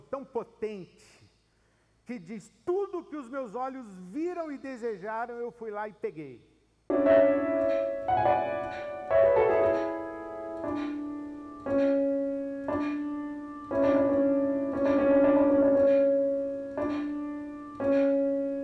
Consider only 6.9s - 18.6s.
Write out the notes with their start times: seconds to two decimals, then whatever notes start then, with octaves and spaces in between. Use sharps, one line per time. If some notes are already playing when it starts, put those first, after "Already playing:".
Already playing: C#4 D4 E4 F#4
7.06 C#5 E5
8.08 F#5
8.17 G#5
8.25 D5 F#5
9.11 C#5 E5
9.23 G#4 B4
9.36 F#4 A4
9.49 E4 G#4
9.61 E4 G#4
10.64 D4
11.66 C#4
12.68 D4
13.71 C#4 E4
13.84 D4
13.96 D4
14.09 C#4
14.73 C#4
14.86 D4
14.98 C#4
15.11 D4
15.24 D4
15.37 D4
15.50 C#4
15.62 D4
15.75 C#4
16.77 D4
17.80 C#4